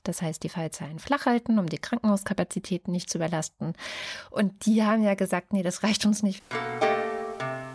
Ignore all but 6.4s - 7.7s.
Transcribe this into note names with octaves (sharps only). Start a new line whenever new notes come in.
B2 A#3 A4
A3 A#3 G4 A4 D#5 G5
C3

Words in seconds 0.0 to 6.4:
Das heißt, die Fallzahlen flach halten, um die Krankenhauskapazitäten nicht zu überlasten. Und die haben ja gesagt, nee, das reicht uns nicht.